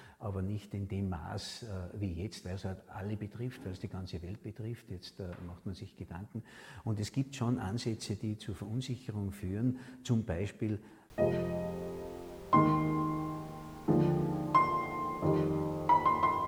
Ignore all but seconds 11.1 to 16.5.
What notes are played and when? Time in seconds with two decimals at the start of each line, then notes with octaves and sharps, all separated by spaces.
11.18 F2 C3 F3 G#3 D#5
12.53 D#2 D#3 G#3 C6
13.88 D#2 D3 F3 G#3
14.55 C6
15.22 F2 D#3 G3
15.89 B5
16.06 C6
16.23 C6